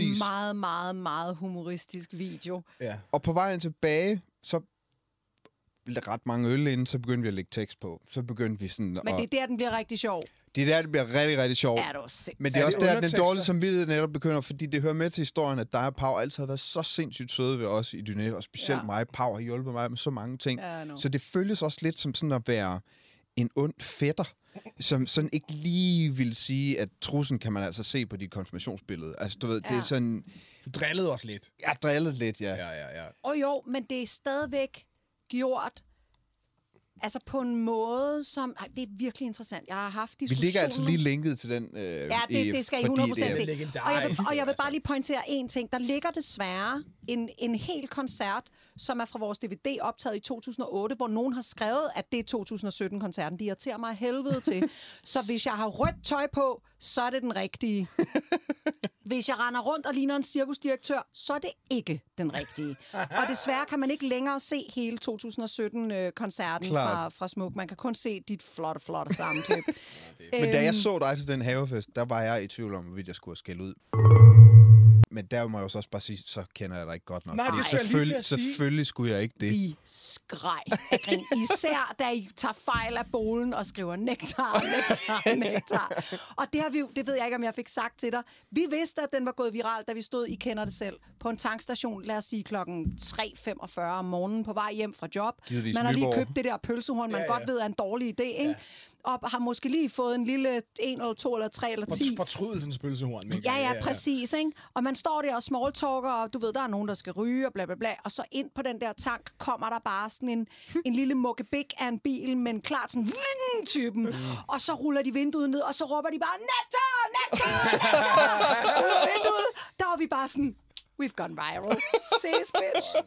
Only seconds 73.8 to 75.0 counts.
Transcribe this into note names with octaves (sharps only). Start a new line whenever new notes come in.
A2
G2
A2
A#2
A2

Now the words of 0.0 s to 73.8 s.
En meget, meget, meget humoristisk video. Ja. Og på vejen tilbage, så ret mange øl inden, så begyndte vi at lægge tekst på. Så begyndte vi sådan Men at... det er der, den bliver rigtig sjov. Det er der, det bliver rigtig, rigtig sjovt. Er du sindssygt? Men det er, Er også det der, den dårlige samvittighed netop begynder, fordi det hører med til historien, at dig og Pau altid har været så sindssygt søde ved os i Dyné, og specielt Ja. mig. Pau har hjulpet mig med så mange ting. Ja, know. så det føles også lidt som sådan at være en ond fætter, som sådan ikke lige vil sige, at trussen kan man altså se på dit konfirmationsbillede. Altså, du ved, ja. det er sådan... Du drillede os lidt. Jeg har drillet lidt, ja. Ja, ja, ja. Og jo, men det er stadigvæk gjort altså på en måde, som... Ej, det er virkelig interessant. Jeg har haft Vi diskussioner... ligger altså lige linket til den. Øh, Ja, det, det skal I 100% fordi det er- se. Og jeg, vil, og jeg vil altså. bare lige pointere en ting. Der ligger desværre en, en hel koncert, som er fra vores DVD optaget i 2008, hvor nogen har skrevet, at det er 2017-koncerten. De irriterer mig helvede til. Så hvis jeg har rødt tøj på, så er det den rigtige. Hvis jeg render rundt og ligner en cirkusdirektør, så er det ikke den rigtige. Og desværre kan man ikke længere se hele 2017-koncerten fra, Klart. fra Smuk. Man kan kun se dit flotte, flotte sammenklip. Men da Øhm, jeg så dig til den havefest, der var jeg i tvivl om, hvorvidt jeg skulle skælde ud.